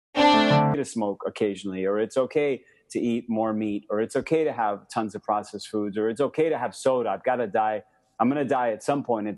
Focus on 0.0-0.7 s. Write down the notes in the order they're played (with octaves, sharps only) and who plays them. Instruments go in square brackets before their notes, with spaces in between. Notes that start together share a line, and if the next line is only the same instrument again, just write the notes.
[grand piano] C4 [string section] D4
[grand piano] A3
D3